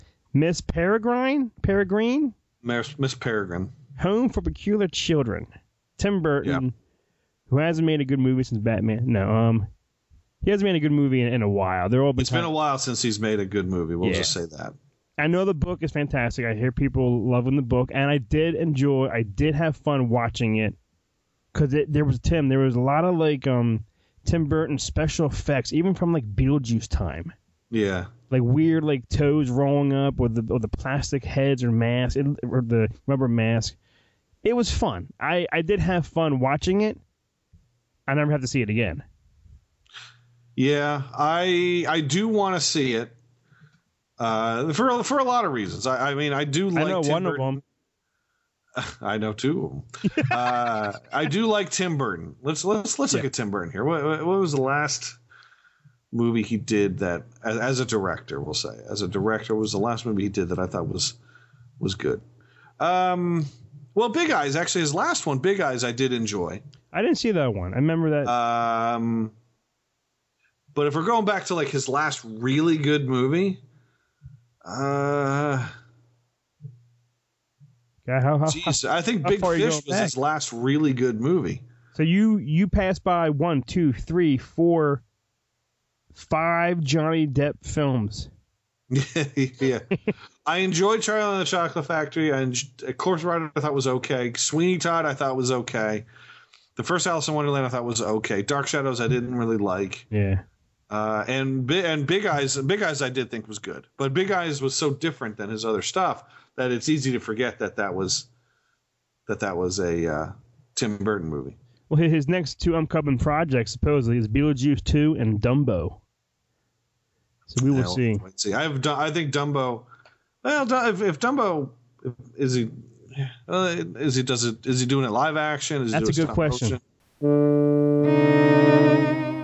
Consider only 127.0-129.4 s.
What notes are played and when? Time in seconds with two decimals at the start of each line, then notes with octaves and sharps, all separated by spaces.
127.23 D3
128.04 C3 D#4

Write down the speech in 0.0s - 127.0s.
Miss Peregrine, Peregrine, Miss Miss Peregrine. Home for Peculiar Children. Tim Burton, Yep. who hasn't made a good movie since Batman. No, um, he hasn't made a good movie in, in a while. They're all It's been a while since he's made a good movie. We'll Yeah. just say that. I know the book is fantastic. I hear people loving the book, and I did enjoy. I did have fun watching it because there was Tim. There was a lot of like um Tim Burton special effects, even from like Beetlejuice time, Yeah. like weird like toes rolling up with the or the plastic heads or mask it, or the rubber mask. It was fun. I I did have fun watching it. I never have to see it again. Yeah, I I do want to see it. Uh, for for a lot of reasons. I, I mean, I do like. I know Tim one Burton. of them. I know two of them. uh, I do like Tim Burton. Let's let's let's look at Tim Burton here. What, what was the last movie he did that as, as a director? We'll say as a director what was the last movie he did that I thought was was good. Um, well, Big Eyes actually his last one, Big Eyes, I did enjoy. I didn't see that one. I remember that. Um, but if we're going back to like his last really good movie, uh, Yeah, how- how- geez, I think Big far are you Fish was back? his last really good movie. So you you pass by one, two, three, four, five Johnny Depp films. yeah, I enjoyed Charlie and the Chocolate Factory. I enj- Corpse Bride I thought was okay. Sweeney Todd I thought was okay. The first Alice in Wonderland I thought was okay. Dark Shadows I didn't really like. Yeah. Uh, and and Big Eyes, Big Eyes, I did think was good, but Big Eyes was so different than his other stuff that it's easy to forget that that was that that was a uh, Tim Burton movie. Well, his next two upcoming projects supposedly is Beetlejuice two and Dumbo. So we will Yeah, see. see. I have, I think Dumbo. Well, if, if Dumbo is he, uh, is he does it? Is he doing it live action? Is he That's a good question. motion?